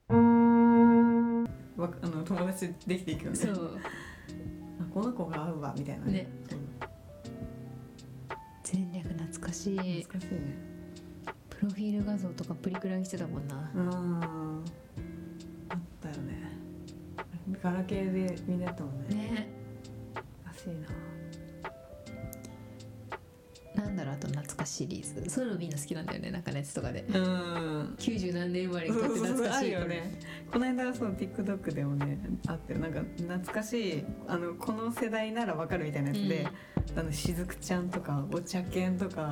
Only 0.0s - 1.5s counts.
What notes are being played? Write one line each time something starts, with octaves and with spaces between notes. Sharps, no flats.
A#3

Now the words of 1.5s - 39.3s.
わあの友達できていくよね。そう。あこの子が合うわみたいなね。全略懐かしい。懐かしいね。プロフィール画像とかプリクラにしてたもんな。うん。あったよね。ガラケーでみんなやったもんね。ねしいな。なんだろうあと懐かしいシリーズ。そういうのみんな好きなんだよねなんかネットとかで。うん。90何年生まれにとって懐かしいよね。この間そう TikTok でもねあってなんか懐かしいあのこの世代ならわかるみたいなやつで、あのしずくちゃんとかお茶犬とか。